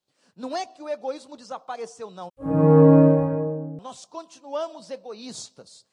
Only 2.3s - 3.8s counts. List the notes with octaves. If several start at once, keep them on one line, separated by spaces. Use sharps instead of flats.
D#3 C#4